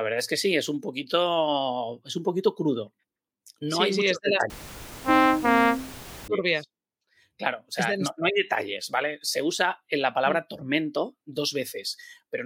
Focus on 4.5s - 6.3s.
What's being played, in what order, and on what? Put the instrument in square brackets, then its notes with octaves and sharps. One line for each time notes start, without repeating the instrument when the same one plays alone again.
[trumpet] C4 [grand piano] D#4
[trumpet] A#3 [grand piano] C4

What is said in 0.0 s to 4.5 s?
verdad es que sí, es un poquito, es un poquito crudo. No hay sí, es de las